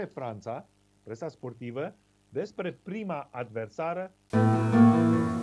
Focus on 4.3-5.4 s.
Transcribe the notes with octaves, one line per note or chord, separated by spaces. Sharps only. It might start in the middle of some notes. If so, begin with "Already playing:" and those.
A2 B3
F#3
A2 A#3
E3
F#2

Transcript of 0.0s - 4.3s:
Franța, presa sportivă, despre prima adversară